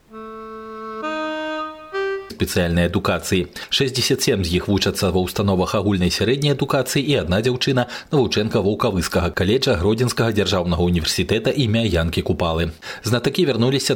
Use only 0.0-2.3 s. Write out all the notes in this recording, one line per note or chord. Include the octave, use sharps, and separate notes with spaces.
A3
D#4
G4